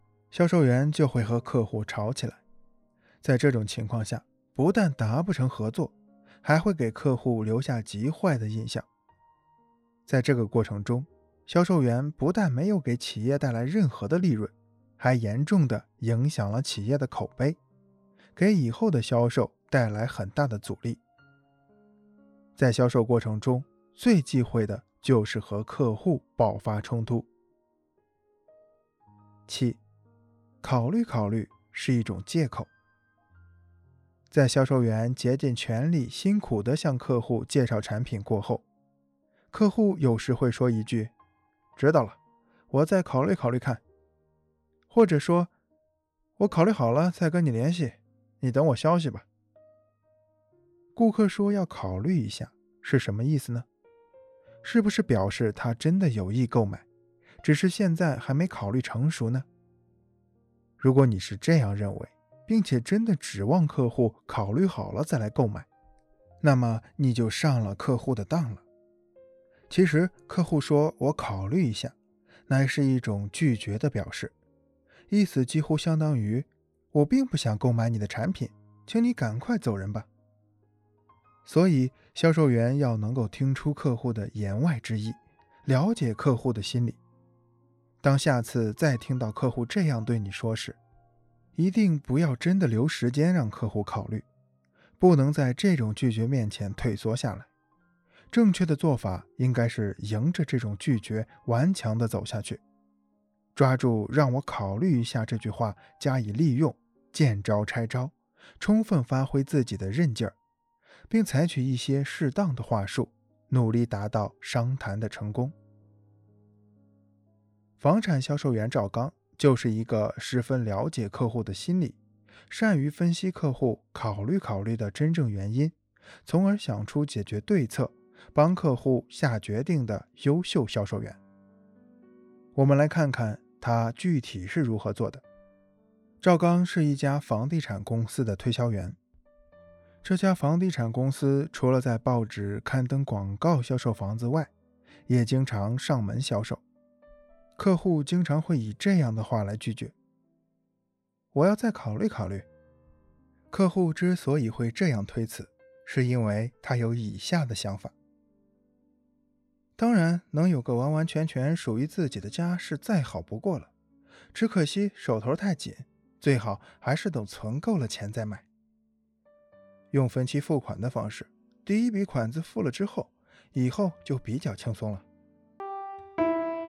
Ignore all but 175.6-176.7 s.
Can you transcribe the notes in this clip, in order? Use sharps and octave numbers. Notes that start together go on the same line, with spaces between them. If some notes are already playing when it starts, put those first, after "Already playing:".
Already playing: G4
E4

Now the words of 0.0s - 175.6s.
销售员就会和客户吵起来。在这种情况下，不但达不成合作，还会给客户留下极坏的印象。在这个过程中，销售员不但没有给企业带来任何的利润。还严重的影响了企业的口碑，给以后的销售带来很大的阻力。在销售过程中，最忌讳的就是和客户爆发冲突。七，考虑考虑是一种借口。在销售员竭尽全力、辛苦地向客户介绍产品过后，客户有时会说一句：“知道了，我再考虑考虑看。”或者说，我考虑好了再跟你联系，你等我消息吧。顾客说要考虑一下，是什么意思呢？是不是表示他真的有意购买，只是现在还没考虑成熟呢？如果你是这样认为，并且真的指望客户考虑好了再来购买，那么你就上了客户的当了。其实，客户说我考虑一下，乃是一种拒绝的表示。意思几乎相当于“我并不想购买你的产品，请你赶快走人吧。”所以，销售员要能够听出客户的言外之意，了解客户的心理。当下次再听到客户这样对你说时，一定不要真的留时间让客户考虑，不能在这种拒绝面前退缩下来。正确的做法应该是迎着这种拒绝，顽强地走下去。抓住“让我考虑一下”这句话加以利用，见招拆招，充分发挥自己的韧劲儿，并采取一些适当的话术，努力达到商谈的成功。房产销售员赵刚就是一个十分了解客户的心理，善于分析客户考虑考虑的真正原因，从而想出解决对策，帮客户下决定的优秀销售员。我们来看看他具体是如何做的。赵刚是一家房地产公司的推销员。这家房地产公司除了在报纸刊登广告销售房子外，也经常上门销售。客户经常会以这样的话来拒绝：“我要再考虑考虑。”客户之所以会这样推辞，是因为他有以下的想法。当然，能有个完完全全属于自己的家是再好不过了，只可惜手头太紧，最好还是等存够了钱再买。用分期付款的方式，第一笔款子付了之后，以后就比较轻松了。